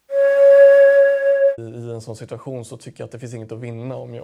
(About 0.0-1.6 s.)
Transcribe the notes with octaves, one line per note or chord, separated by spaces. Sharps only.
C#5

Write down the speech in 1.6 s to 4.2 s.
i en sån situation så tycker jag att det finns inget att vinna om jag,